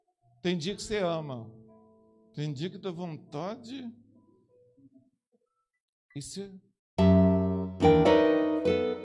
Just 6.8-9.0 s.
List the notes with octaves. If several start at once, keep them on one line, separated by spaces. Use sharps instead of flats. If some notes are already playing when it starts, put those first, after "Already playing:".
F#2 G4 E5 A5
D#2 E3 D4 A#4 G5
D#4 A#4 B4 C#5 D5 E5
B3 A4 B4